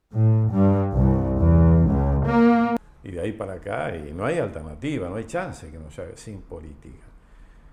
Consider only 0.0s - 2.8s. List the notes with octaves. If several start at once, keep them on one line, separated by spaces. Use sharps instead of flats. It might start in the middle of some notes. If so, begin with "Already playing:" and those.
A2
G2
C2
E2
C#2
A#3